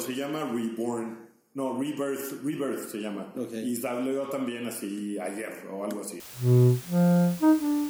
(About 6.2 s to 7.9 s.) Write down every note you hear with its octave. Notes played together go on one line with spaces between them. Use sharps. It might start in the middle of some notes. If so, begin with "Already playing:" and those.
B2
F3
D#4
D4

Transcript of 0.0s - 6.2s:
Se llama Reborn. No, Rebirth, Rebirth se llama. Ok. Y salió también así ayer o algo así.